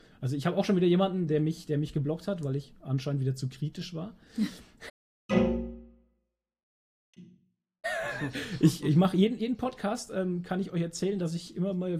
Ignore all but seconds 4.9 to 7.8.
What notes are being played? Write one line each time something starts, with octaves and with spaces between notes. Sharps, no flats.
A#1 F#3 C4 B4 D#6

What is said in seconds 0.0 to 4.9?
also ich habe auch schon wieder jemanden, der mich, der mich geblockt hat, weil ich anscheinend wieder zu kritisch war.